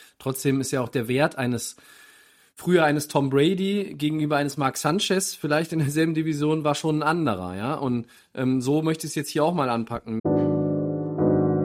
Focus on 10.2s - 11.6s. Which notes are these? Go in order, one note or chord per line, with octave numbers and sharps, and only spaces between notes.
G#2 D#3 F#3 B3 D4
G#2 D#3 F#3 B3 D4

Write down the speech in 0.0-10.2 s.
trotzdem ist ja auch der Wert eines früher eines Tom Brady gegenüber eines Mark Sanchez vielleicht in derselben Division war schon ein anderer, ja. Und ähm, so möchte ich es jetzt hier auch mal anpacken.